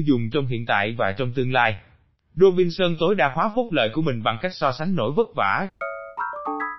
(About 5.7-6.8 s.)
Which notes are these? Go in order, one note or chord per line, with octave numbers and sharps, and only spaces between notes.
C#5 E5 D#6 F6 C#7
A#5 B5 C#6 E6 F6 G6
D5 D6
D4 A4 G5 A5 C#6 D#6
B5 D#6 E6 G#6 B6